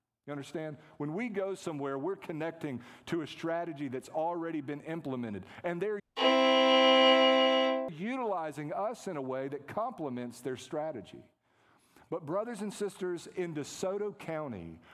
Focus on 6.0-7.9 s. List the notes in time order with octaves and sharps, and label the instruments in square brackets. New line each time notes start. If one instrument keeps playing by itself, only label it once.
[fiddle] C4 E4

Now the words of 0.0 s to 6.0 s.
You understand? When we go somewhere, we're connecting to a strategy that's already been implemented, and they're